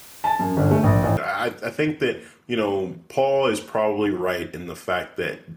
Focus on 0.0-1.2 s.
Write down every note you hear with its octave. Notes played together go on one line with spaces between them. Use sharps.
A5
F#2
G1
A3
A#1
A1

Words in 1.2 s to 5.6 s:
I, I think that you know Paul is probably right in the fact that